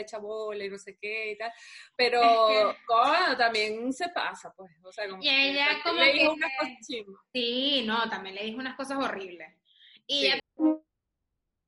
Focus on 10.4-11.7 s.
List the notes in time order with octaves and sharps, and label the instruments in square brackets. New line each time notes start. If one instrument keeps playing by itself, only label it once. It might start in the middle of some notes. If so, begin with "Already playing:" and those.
[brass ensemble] C4 D#4